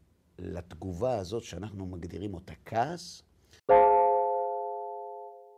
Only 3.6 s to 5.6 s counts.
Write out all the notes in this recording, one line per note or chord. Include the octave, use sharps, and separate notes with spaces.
G#4 C5 F5 A5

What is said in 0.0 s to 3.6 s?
לתגובה הזאת, שאנחנו מגדירים אותה כעס,